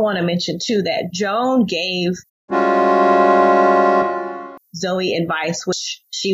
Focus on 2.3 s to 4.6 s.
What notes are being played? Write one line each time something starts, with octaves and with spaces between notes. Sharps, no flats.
G3 G#3 C#4 F4 F#4